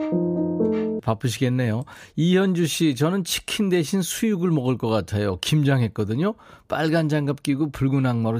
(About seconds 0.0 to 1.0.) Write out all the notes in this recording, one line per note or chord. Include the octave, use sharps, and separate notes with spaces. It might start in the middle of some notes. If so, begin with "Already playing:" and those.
Already playing: D#4
F3
D#4
A3